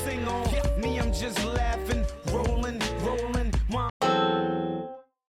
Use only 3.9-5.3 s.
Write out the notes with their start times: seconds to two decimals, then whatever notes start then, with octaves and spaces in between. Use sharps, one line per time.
4.02 E2 F#3 C4 A4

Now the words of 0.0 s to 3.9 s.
sing on. Me, I'm just laughing, rolling, rolling, while